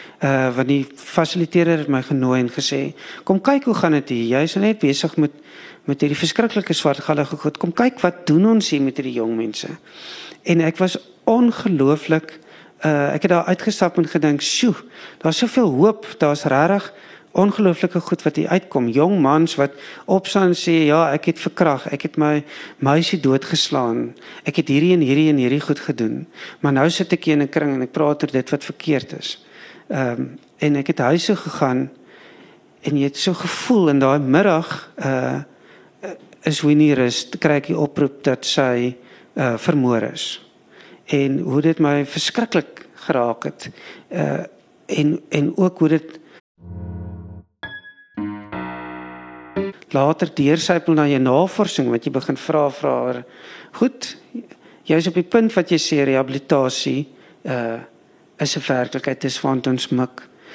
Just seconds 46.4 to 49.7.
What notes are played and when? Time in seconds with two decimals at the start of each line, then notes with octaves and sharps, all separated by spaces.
46.61 F2 G#2
47.63 G#6
48.17 G#2
48.52 B1
49.56 G3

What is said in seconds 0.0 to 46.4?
Uh want die fasiliteerder het my genooi en gesê, "Kom kyk hoe gaan dit hier. Jy's net besig met met hierdie verskriklike swartgallige goed. Kom kyk wat doen ons hier met hierdie jong mense." En ek was ongelooflik uh ek het daar uitgestap en gedink, "Sjoe, daar's soveel hoop. Daar's regtig ongelooflike goed wat hier uitkom. Jong mans wat opstaan sê ja, ek het verkrag, ek het my meisie doodgeslaan. Ek het hierdie en hierdie en hierdie goed gedoen. Maar nou sit ek hier in 'n kring en ek praat oor dit wat verkeerd is. Ehm um, en ek het huis toe gegaan en jy het so gevoel in daai middag uh is Winnie rus kry ek die oproep dat sy uh vermoor is. En hoe dit my verskriklik geraak het. Uh en en ook hoe dit